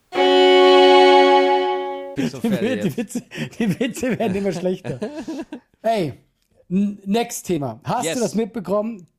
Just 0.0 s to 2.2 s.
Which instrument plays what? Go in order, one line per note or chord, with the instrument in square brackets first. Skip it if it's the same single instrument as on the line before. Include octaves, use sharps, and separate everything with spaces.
[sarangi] C#4 [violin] F#4